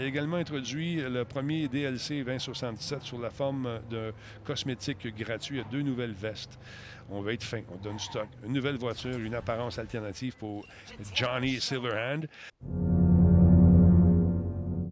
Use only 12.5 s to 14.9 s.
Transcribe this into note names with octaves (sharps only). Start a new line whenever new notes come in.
F#1 E2 F3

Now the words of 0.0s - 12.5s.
Il a également introduit le premier DLC 2077 sur la forme de cosmétique gratuit. Y a deux nouvelles vestes. On va être fin, on donne stock. Une nouvelle voiture, une apparence alternative pour Johnny Silverhand.